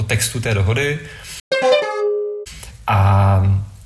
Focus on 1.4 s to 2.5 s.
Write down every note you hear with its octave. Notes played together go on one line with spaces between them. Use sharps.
C5
B3
D5
G#4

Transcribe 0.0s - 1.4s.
o textu té dohody